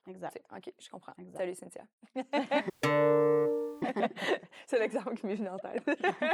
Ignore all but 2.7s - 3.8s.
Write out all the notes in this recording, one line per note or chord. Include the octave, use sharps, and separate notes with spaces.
D3 A#4